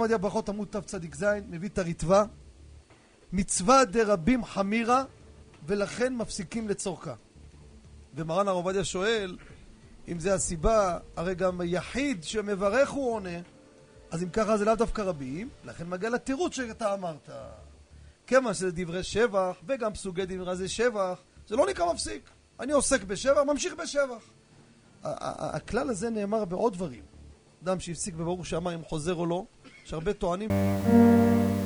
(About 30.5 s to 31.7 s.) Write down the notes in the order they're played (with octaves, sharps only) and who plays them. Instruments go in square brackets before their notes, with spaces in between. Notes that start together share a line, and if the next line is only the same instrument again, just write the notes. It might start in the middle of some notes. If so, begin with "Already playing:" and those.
Already playing: [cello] G2
[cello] G2 [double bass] A#3